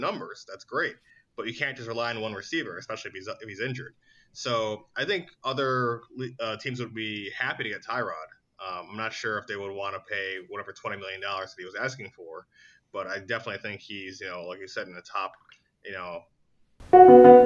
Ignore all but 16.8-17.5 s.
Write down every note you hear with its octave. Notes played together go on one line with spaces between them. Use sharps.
F#4
B3
B3